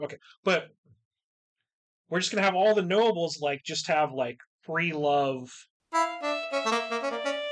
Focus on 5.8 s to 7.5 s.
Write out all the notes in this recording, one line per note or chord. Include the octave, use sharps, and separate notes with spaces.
E4 F5
D4 E5
C#4 E5
A3
A#3
A#3
C#4
A#3 D5
C#4